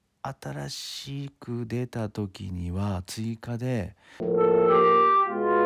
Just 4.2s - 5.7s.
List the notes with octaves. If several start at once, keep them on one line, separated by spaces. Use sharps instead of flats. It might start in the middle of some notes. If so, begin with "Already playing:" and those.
Already playing: A2 F3 A#3
A4
G4
B2 G#3 B3 F4